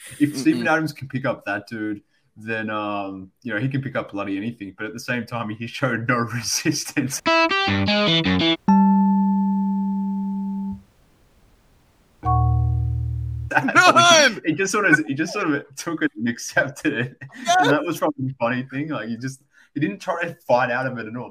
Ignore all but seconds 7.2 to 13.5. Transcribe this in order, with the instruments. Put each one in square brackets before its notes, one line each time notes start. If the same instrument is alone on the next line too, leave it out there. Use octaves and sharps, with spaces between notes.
[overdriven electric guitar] E4
G4
G2
G#3
E3
F#2
E3
[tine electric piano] G3 A5
[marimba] D#2 A#2 F#5 C#6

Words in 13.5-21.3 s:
At all. None! He just sort of he just sort of took it and accepted it. And that was probably the funny thing. Like, he just he didn't try to fight out of it at all.